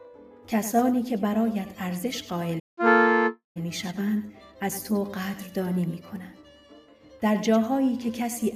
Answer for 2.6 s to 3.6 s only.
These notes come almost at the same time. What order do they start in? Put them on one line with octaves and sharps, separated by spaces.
F4 A#3 A4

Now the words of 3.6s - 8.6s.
می شوند از تو قدردانی می کنند. در جاهایی که کسی